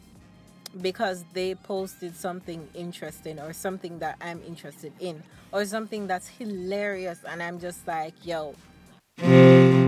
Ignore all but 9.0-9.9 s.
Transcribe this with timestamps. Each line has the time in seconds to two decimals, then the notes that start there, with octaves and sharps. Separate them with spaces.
9.21 C3 F3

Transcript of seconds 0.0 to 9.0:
because they posted something interesting or something that I'm interested in or something that's hilarious and I'm just like, yo,